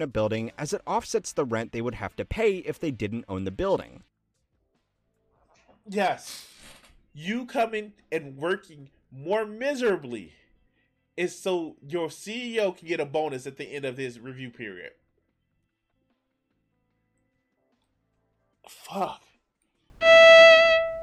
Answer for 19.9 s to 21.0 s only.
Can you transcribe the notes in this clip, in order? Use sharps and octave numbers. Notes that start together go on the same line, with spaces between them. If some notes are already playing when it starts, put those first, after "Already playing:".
E5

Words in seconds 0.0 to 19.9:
a building as it offsets the rent they would have to pay if they didn't own the building. Yes. You coming and working more miserably is so your CEO can get a bonus at the end of his review period. Fuck.